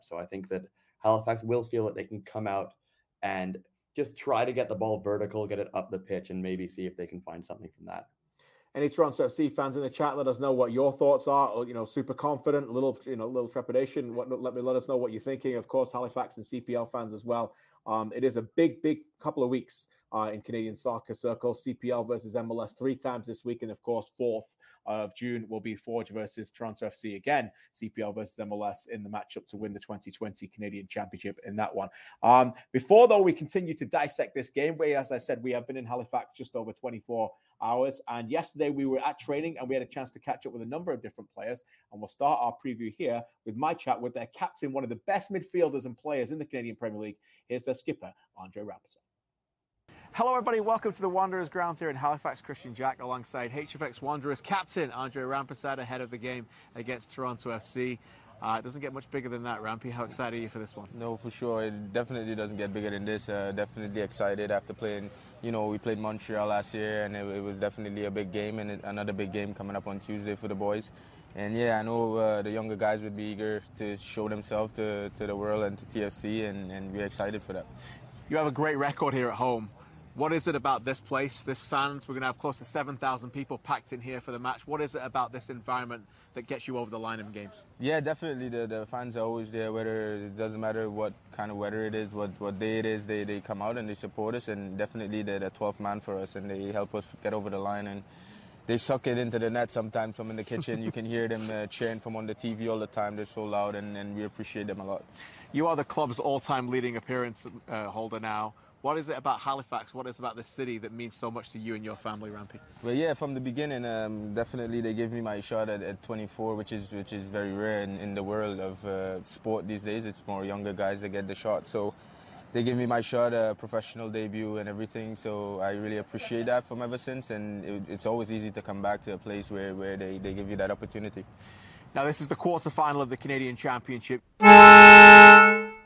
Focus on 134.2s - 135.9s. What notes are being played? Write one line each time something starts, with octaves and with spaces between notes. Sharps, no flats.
G#3 A4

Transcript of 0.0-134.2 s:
So I think that Halifax will feel that they can come out and just try to get the ball vertical, get it up the pitch, and maybe see if they can find something from that. Any Toronto FC fans in the chat, let us know what your thoughts are. Or, you know, super confident, a little, you know, little trepidation. What, let me let us know what you're thinking. Of course, Halifax and CPL fans as well. Um, it is a big, big couple of weeks uh, in Canadian soccer circles. CPL versus MLS three times this week, and of course, fourth of June will be Forge versus Toronto FC again. CPL versus MLS in the matchup to win the 2020 Canadian Championship in that one. Um, before though, we continue to dissect this game. Where, as I said, we have been in Halifax just over 24 hours, and yesterday we were at training and we had a chance to catch up with a number of different players. And we'll start our preview here with my chat with their captain, one of the best midfielders and players in the Canadian Premier League. Here's their skipper, Andre Rampersad. Hello, everybody. Welcome to the Wanderers grounds here in Halifax. Christian Jack alongside HFX Wanderers captain Andre Rampersad ahead of the game against Toronto FC. Uh, it doesn't get much bigger than that, Rampy. How excited are you for this one? No, for sure. It definitely doesn't get bigger than this. Uh, definitely excited after playing. You know, we played Montreal last year, and it, it was definitely a big game, and it, another big game coming up on Tuesday for the boys. And yeah, I know uh, the younger guys would be eager to show themselves to, to the world and to TFC, and, and we're excited for that. You have a great record here at home. What is it about this place, this fans? We're going to have close to 7,000 people packed in here for the match. What is it about this environment that gets you over the line in games? Yeah, definitely. The, the fans are always there, whether it doesn't matter what kind of weather it is, what, what day it is, they, they come out and they support us. And definitely they're the 12th man for us and they help us get over the line. And they suck it into the net sometimes from in the kitchen. you can hear them uh, cheering from on the TV all the time. They're so loud and, and we appreciate them a lot. You are the club's all time leading appearance uh, holder now. What is it about Halifax? What is it about this city that means so much to you and your family, Rampy? Well, yeah, from the beginning, um, definitely they gave me my shot at, at 24, which is which is very rare in, in the world of uh, sport these days. It's more younger guys that get the shot. So they gave me my shot, a professional debut, and everything. So I really appreciate that from ever since. And it, it's always easy to come back to a place where, where they, they give you that opportunity. Now, this is the quarter final of the Canadian Championship.